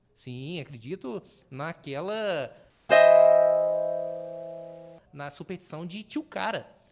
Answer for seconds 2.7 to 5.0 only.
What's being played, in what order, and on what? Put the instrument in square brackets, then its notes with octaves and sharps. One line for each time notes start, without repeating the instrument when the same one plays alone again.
[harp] E3 C5 D#5 E5